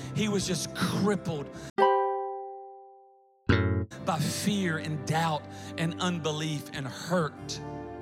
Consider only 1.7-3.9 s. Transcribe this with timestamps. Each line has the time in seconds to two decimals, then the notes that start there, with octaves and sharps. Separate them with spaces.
1.78 G4 C5 B5
3.49 F#2 A2